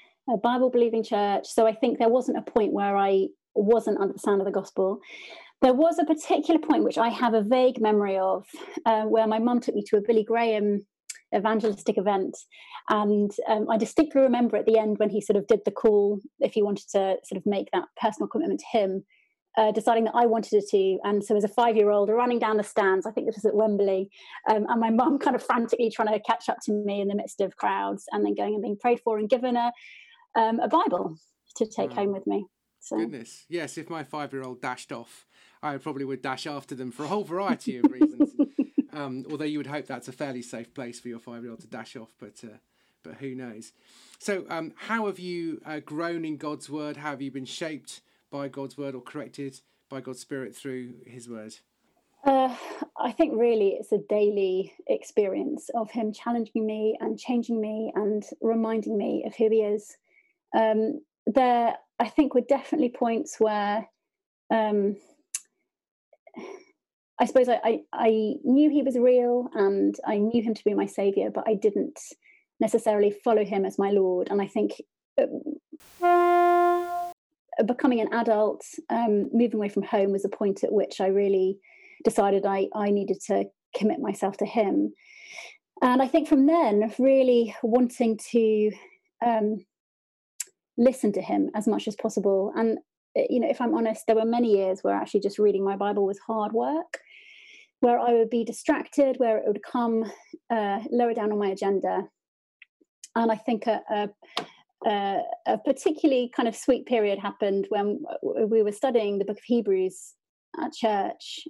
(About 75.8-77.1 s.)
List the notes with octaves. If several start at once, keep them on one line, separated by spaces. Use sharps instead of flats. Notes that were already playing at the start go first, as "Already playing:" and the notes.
F4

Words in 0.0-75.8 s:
a Bible believing church. So I think there wasn't a point where I wasn't under the sound of the gospel. There was a particular point which I have a vague memory of uh, where my mum took me to a Billy Graham evangelistic event. And um, I distinctly remember at the end when he sort of did the call, if you wanted to sort of make that personal commitment to him, uh, deciding that I wanted it to. And so, as a five year old, running down the stands, I think this was at Wembley, um, and my mum kind of frantically trying to catch up to me in the midst of crowds, and then going and being prayed for and given a, um, a Bible to take oh, home with me. So. Goodness, yes, if my five year old dashed off, I probably would dash after them for a whole variety of reasons. um, although you would hope that's a fairly safe place for your five year old to dash off, but. Uh, but who knows? So, um, how have you uh, grown in God's word? How have you been shaped by God's word or corrected by God's Spirit through His word? Uh, I think really it's a daily experience of Him challenging me and changing me and reminding me of who He is. Um, there, I think, were definitely points where um, I suppose I, I, I knew He was real and I knew Him to be my Savior, but I didn't necessarily follow Him as my Lord. And I think uh,